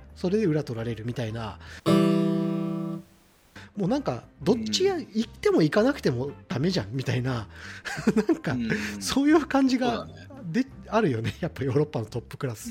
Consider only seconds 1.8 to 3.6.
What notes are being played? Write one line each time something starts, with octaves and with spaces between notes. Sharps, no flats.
E3 G3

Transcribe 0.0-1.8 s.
それで裏取られるみたいな、